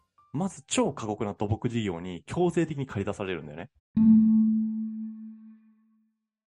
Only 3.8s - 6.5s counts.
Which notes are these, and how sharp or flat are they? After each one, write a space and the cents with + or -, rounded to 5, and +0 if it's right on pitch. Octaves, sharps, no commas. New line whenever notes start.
A3 -5